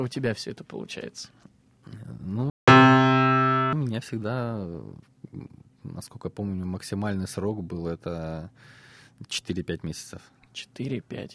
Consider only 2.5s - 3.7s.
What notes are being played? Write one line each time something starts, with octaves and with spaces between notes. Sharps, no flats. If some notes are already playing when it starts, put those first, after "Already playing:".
C3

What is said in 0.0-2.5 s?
у тебя все это получается? Ну,